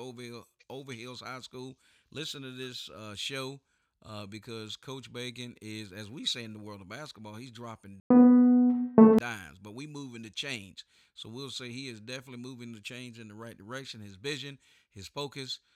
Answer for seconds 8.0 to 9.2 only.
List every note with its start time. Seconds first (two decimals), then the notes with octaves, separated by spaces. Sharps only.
8.10 B3
8.98 A3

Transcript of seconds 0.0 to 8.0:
Overhill, Overhills High School, listen to this uh, show. Uh, because Coach Bacon is, as we say in the world of basketball, he's dropping